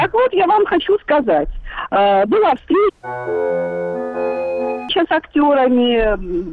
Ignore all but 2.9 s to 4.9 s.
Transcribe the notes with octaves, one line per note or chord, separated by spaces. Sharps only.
B2 F#5
F2
F3
F2
B3
F2 G#5
F2
B3